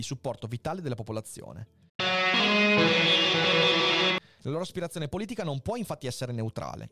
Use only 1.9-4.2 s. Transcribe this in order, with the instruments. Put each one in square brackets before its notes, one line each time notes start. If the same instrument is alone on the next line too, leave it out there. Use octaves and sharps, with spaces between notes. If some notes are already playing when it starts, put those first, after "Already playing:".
[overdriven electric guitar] F#3
A#3
G#3
E3
F#3
E3
F#3
E3
F#3
E3
F#3
E3
F#3
E3
F#3
E3
F#3